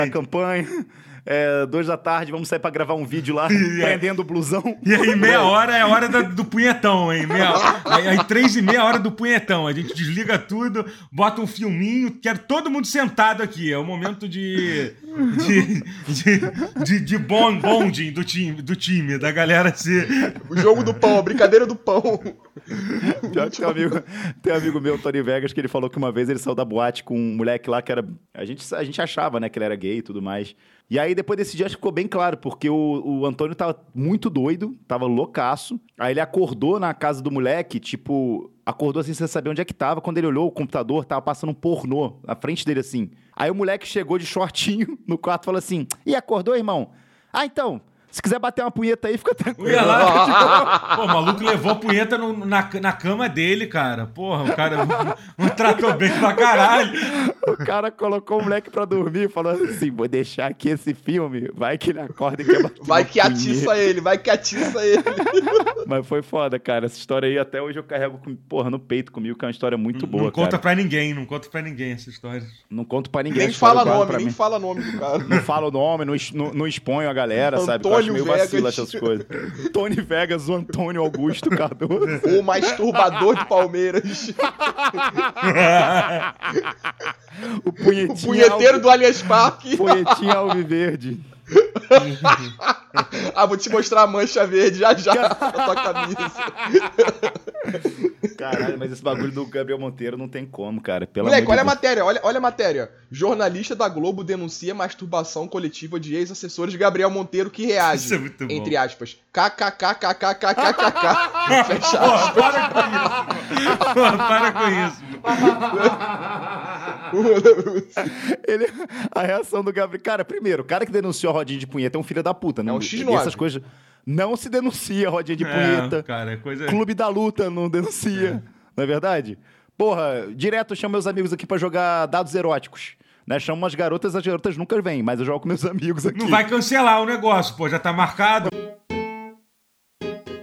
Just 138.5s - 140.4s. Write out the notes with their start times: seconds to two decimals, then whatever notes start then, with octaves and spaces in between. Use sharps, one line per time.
138.52 G#3 G#4
138.90 A3 A4
140.01 G#3 G#4
140.26 G#3 G#4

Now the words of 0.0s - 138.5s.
da campanha. É, dois da tarde, vamos sair pra gravar um vídeo lá, é. prendendo o blusão. E aí, meia hora é a hora da, do punhetão, hein? Meia, aí, aí, três e meia hora do punhetão. A gente desliga tudo, bota um filminho, quero todo mundo sentado aqui. É o momento de. de, de, de, de bonding do time, do time, da galera se. O jogo do pão, a brincadeira do pão. tem, um amigo, tem um amigo meu, Tony Vegas, que ele falou que uma vez ele saiu da boate com um moleque lá que era. A gente, a gente achava, né, que ele era gay e tudo mais. E aí, depois desse dia, acho que ficou bem claro, porque o, o Antônio tava muito doido, tava loucaço. Aí ele acordou na casa do moleque, tipo, acordou assim sem saber onde é que tava. Quando ele olhou o computador, tava passando um pornô na frente dele assim. Aí o moleque chegou de shortinho no quarto e falou assim: E acordou, irmão? Ah, então, se quiser bater uma punheta aí, fica tranquilo. Lá, Pô, o maluco levou a punheta no, na, na cama dele, cara. Porra, o cara não, tratou bem pra caralho. O cara colocou o moleque pra dormir, falou assim: vou deixar aqui esse filme, vai que ele acorda e quer bater Vai que punheta. atiça ele, vai que atiça ele. Mas foi foda, cara. Essa história aí até hoje eu carrego, porra, no peito comigo, que é uma história muito boa. Não conta cara. pra ninguém, não conta pra ninguém essa história. Não conto pra ninguém. Nem fala nome, nem mim. fala nome do cara. Não falo o nome, não, não, não exponho a galera, Antônio sabe? Acho meio vacilo essas coisas. Tony Vegas, o Antônio Augusto Cardoso. O masturbador de Palmeiras. o punhetinho. O punheteiro do Allianz Parque. Punhetinho Alviverde. ah, vou te mostrar a mancha verde já já na tua camisa. Caralho, mas esse bagulho do Gabriel Monteiro não tem como, cara. Pelo Moleque, olha a matéria, olha, olha a matéria. Jornalista da Globo denuncia masturbação coletiva de ex-assessores de Gabriel Monteiro que reage. Isso é muito bom. Entre aspas. KKKKKKKK. Fecha aspas. Para com isso. para com isso. Ele, a reação do Gabriel. Cara, primeiro, o cara que denunciou a rodinha de punheta é um filho da puta. Não, é um X9. Essas coisas. Não se denuncia rodinha de é, punheta. Cara, é coisa... Clube da luta não denuncia. É. Não é verdade? Porra, direto eu chamo meus amigos aqui para jogar dados eróticos. Né? Chamo umas garotas, as garotas nunca vêm, mas eu jogo com meus amigos aqui. Não vai cancelar o negócio, pô, já tá marcado.